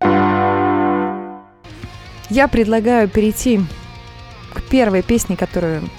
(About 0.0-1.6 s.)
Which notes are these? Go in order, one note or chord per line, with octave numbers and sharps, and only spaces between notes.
G2 F4 F#5